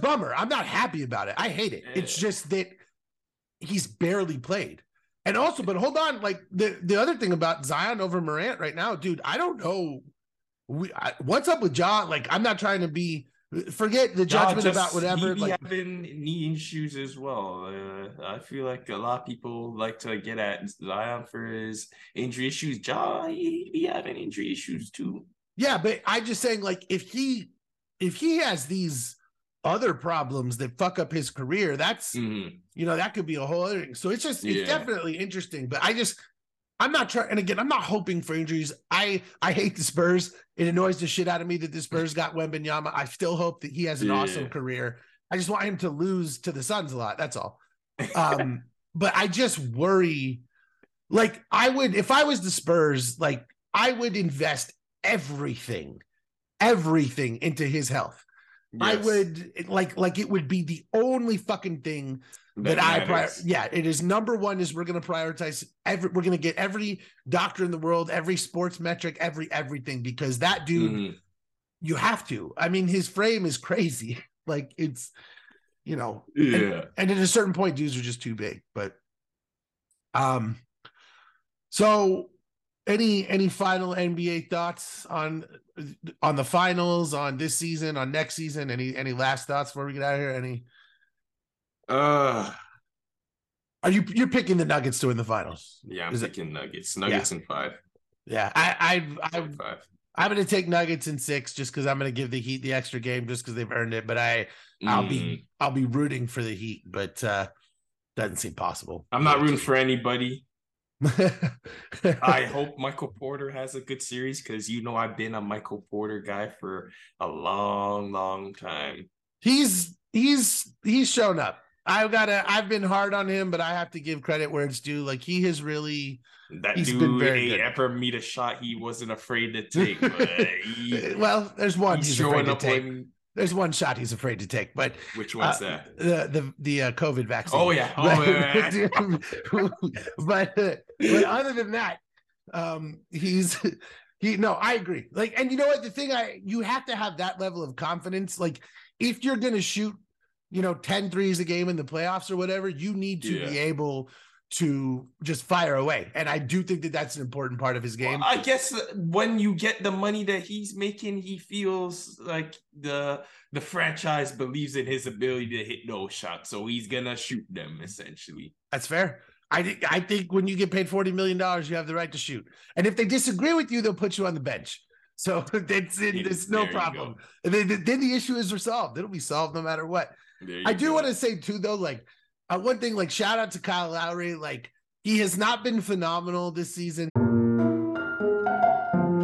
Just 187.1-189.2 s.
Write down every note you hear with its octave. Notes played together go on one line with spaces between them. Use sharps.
A#2
E4
F6
G#3
F#5
F5
F3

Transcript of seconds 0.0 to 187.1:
bummer. I'm not happy about it. I hate it. It's just that he's barely played. And also, but hold on, like the the other thing about Zion over Morant right now, dude, I don't know. We I, what's up with John? Like, I'm not trying to be forget the judgment just- about whatever. He be Like, having knee issues as well. Uh, I feel like a lot of people like to get at Zion for his injury issues. Ja, he be having injury issues too. yeah, but I'm just saying, like, if he if he has these other problems that fuck up his career, that's Mhm. you know that could be a whole other thing. So it's just Yeah. it's definitely interesting. But I just I'm not trying. And again, I'm not hoping for injuries. I I hate the Spurs. It annoys the shit out of me that the Spurs got Wembanyama. I still hope that he has an Yeah. awesome career. I just want him to lose to the Suns a lot. That's all. Um, but I just worry. Like I would, if I was the Spurs, like I would invest everything, everything into his health. I would like, like it would be the only fucking thing that, I, pri- matters. yeah, it is number one. Is we're going to prioritize every, we're going to get every doctor in the world, every sports metric, every everything, because that dude, Mhm. you have to. I mean, his frame is crazy. Like it's, you know, Yeah. and at a certain point dudes are just too big but um so any any final nba thoughts on on the finals on this season on next season any any last thoughts before we get out of here any Uh are you you're picking the nuggets to win the finals yeah, I'm Is it- picking Nuggets. Nuggets in five. yeah i i i Five. i'm gonna take nuggets in six just because i'm gonna give the heat the extra game just because they've earned it but i i'll Mm. be i'll be rooting for the heat but uh doesn't seem possible I'm not rooting for anybody. I hope Michael Porter has a good series because you know I've been a Michael Porter guy for a long, long time. he's he's he's shown up. I've got to. I've been hard on him, but I have to give credit where it's due. Like he has really. That He's dude been very good. ever meet a shot he wasn't afraid to take. He, well, there's one he's he's, afraid to take. There's one shot he's afraid to take, but which one's uh, that? the the the uh, COVID vaccine. Oh yeah. Oh, yeah. but uh, but other than that, um, he's he. No, I agree. Like, and you know what? The thing I you have to have that level of confidence. Like, if you're gonna shoot, you know, 10 threes a game in the playoffs or whatever, you need to be able to just fire away. And I do think that that's an important part of his game. Well, I guess when you get the money that he's making, he feels like the the franchise believes in his ability to hit those shots, so he's gonna shoot them essentially. That's fair. I think I think when you get paid forty million dollars, you have the right to shoot. And if they disagree with you, they'll put you on the bench. So it's, it's no problem. And then, then the issue is resolved. It'll be solved no matter what. I do want to say too, though, like uh, one thing, like shout out to Kyle Lowry. Like he has not been phenomenal this season.